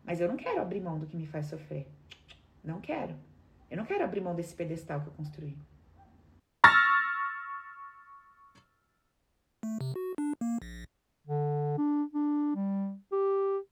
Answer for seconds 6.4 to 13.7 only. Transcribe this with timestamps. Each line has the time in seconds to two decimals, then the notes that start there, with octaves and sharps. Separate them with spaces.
6.64 C#6 E6 F6 A6 A#6
9.63 A3
9.81 C3
9.96 F#4
10.18 D4
10.41 A#3
10.62 A#1
11.27 D3
11.78 D4
12.13 D4
12.55 G3
13.12 G4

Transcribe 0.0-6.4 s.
Mas eu não quero abrir mão do que me faz sofrer. Não quero. Eu não quero abrir mão desse pedestal que eu construí.